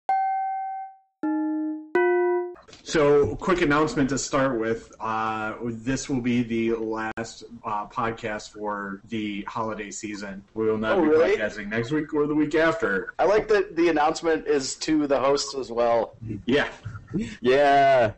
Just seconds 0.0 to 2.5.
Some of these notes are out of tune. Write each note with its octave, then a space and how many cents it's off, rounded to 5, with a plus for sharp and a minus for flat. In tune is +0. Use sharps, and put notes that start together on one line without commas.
G5 -30
D#4 -10
F4 +30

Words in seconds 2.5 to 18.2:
So, quick announcement to start with. Uh, this will be the last uh, podcast for the holiday season. We will not Oh, be really? podcasting next week or the week after. I like that the announcement is to the hosts as well. Yeah. yeah.